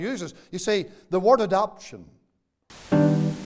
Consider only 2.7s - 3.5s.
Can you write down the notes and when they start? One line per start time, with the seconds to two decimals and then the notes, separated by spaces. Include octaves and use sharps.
2.92 D#3 G3 B3 D4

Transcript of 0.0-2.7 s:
uses. You see, the word adoption